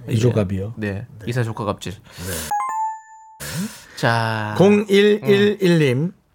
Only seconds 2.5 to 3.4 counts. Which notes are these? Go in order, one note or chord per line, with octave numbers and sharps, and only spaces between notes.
G#5
C6
A5